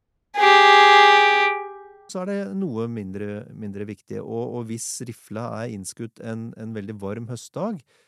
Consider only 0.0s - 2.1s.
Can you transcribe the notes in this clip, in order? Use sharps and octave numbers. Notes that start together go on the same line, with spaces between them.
G4 G#4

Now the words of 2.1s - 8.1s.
så er det noe mindre, mindre viktig. Og, og hvis rifla er innskutt en, en veldig varm høstdag,